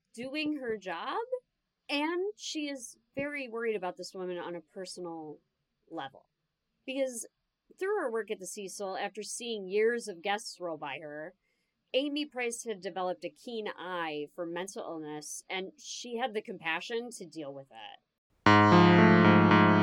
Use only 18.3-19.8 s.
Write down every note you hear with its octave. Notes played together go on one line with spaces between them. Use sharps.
G#2
F3
A3
G#2
G#2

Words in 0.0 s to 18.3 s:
doing her job and she is very worried about this woman on a personal level. Because through her work at the Cecil, after seeing years of guests roll by her, Amy Price had developed a keen eye for mental illness and she had the compassion to deal with it.